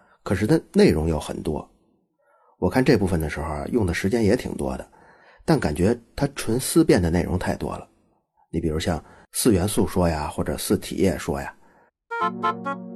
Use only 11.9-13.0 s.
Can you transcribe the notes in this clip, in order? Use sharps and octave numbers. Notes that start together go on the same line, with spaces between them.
A#4
A#2 F#3 A#3 F4 A4
F4 A4
C#4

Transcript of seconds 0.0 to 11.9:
可是它内容有很多。我看这部分的时候用的时间也挺多的，但感觉它纯思辨的内容太多了。你比如像四元素说呀，或者四体液说呀。